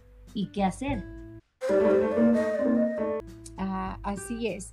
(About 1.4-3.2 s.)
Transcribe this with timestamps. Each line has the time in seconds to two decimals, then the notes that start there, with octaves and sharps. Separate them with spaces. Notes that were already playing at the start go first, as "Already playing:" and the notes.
1.62 C5
1.69 G3 D5
1.80 A3
1.85 G3
1.91 C5
2.01 A3
2.12 A#3 D5
2.33 A3 D#5
2.55 C4 D5
2.66 A#3
2.76 D#5
2.97 A3 D5